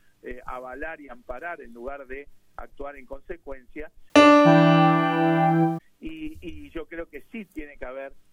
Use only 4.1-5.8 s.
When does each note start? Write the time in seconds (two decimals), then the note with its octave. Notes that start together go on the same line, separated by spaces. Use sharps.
4.16 D4
4.45 E3 E4 G5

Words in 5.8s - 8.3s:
y, yo creo que sí tiene que haber